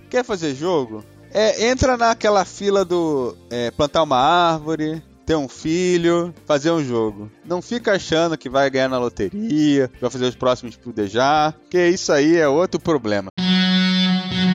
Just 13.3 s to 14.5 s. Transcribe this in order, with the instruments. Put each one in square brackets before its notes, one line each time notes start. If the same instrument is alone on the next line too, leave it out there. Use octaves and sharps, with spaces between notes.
[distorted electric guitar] F#3
F#3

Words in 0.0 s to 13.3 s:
Quer fazer jogo? É, entra naquela fila do é, plantar uma árvore, ter um filho, fazer um jogo. Não fica achando que vai ganhar na loteria, vai fazer os próximos pudejar, que isso aí é outro problema.